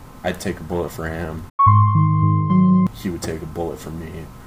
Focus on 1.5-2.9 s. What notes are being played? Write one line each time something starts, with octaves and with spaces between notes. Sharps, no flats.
C#6
G#2 C6
D#3
G#2
F#3 C6